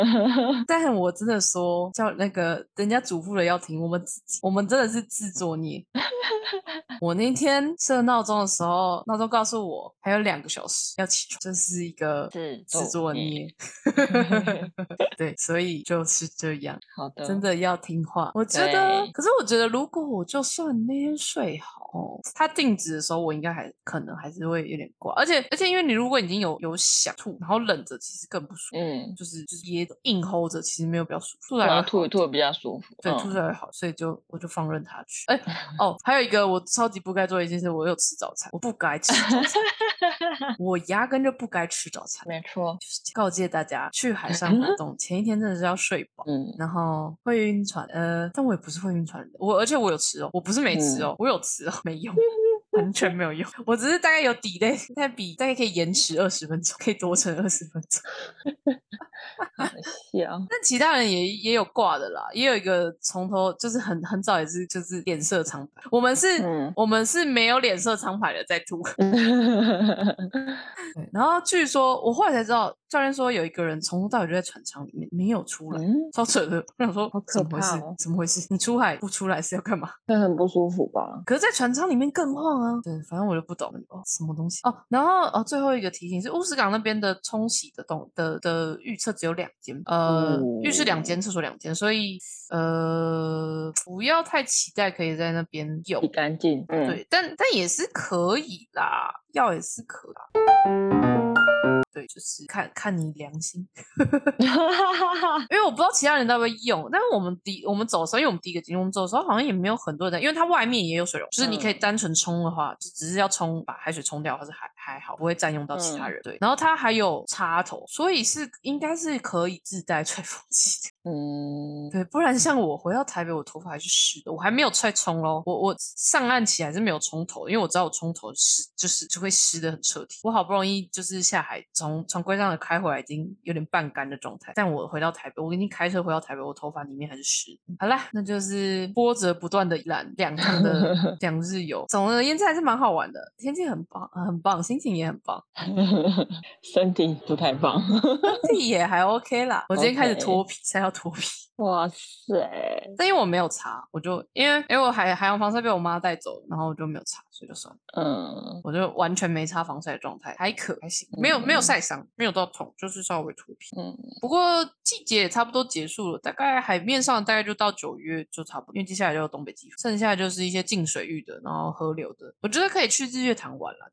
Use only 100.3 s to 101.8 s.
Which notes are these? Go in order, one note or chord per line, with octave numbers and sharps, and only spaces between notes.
A4
G5
G3
D2
B2
A#3
F6
D5
C3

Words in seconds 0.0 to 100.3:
但我真的说，叫那个人家嘱咐了要停，我们自己，我们真的是自作孽。我那天设闹钟的时候，闹钟告诉我还有两个小时要起床，这是一个自自作孽。对，所以就是这样，好的，真的要听话。我觉得，可是我觉得，如果我就算那天睡好，哦他定止的时候，我应该还可能还是会有点挂。而且而且，因为你如果已经有有想吐，然后忍着，其实更不舒服。嗯，就是就是噎着硬 hold 着，其实没有比较舒服，吐出然来会吐一吐比较舒服。对，嗯吐出来好，所以就我就放任他去。哎、哦，还有一个我超级不该做的一件事，我有吃早餐，我不该吃早餐，我压根就不该吃早餐。没错，就是告诫大家，去海上活动前一天真的是要睡饱。嗯，然后会晕船，呃，但我也不是会晕船的，我而且我有吃哦，我不是没吃嗯哦，我有吃哦，没用，完全没有用，我只是大概有 delay， 大概比大概可以延迟二十分钟，可以多撑二十分钟。好笑。但其他人也也有挂的啦，也有一个从头就是很很早也是就是脸色苍白，我们是、嗯我们是没有脸色苍白的在吐。然后据说我后来才知道，教练说有一个人从头到尾就在船舱里面没有出来，嗯，超扯的。我想说好可怎么回事怕哦？怎么回事？你出海不出来是要干嘛？那很不舒服吧？可是，在船舱里面更晃啊！对，反正我就不懂哦，什么东西哦。然后哦，最后一个提醒是，乌石港那边的冲洗的洞的的预测只有两间，呃，哦浴室两间，厕所两间，所以呃，不要太期待可以在那边用洗。干净。嗯，对，但但也是可以啦，要也是可啦。